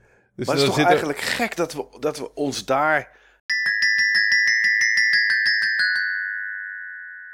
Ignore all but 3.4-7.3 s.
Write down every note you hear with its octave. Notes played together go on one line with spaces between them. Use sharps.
A6 B6
G#6 A#6
A6 B6
A6 B6
G#6 A#6
A6 B6
A#6 C7
A6 B6
A#6 C7
A6 B6
G#6 A#6
G6 A6
G#6 A#6
G6 A6
F#6 G#6
G6